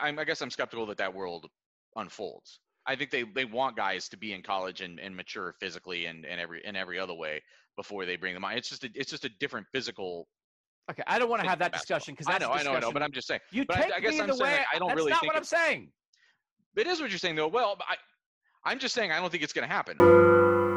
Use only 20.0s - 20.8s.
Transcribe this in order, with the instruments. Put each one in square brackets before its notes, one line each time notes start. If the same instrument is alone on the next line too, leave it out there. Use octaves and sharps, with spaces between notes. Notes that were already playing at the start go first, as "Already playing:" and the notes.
Already playing: [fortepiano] G2 F3 B3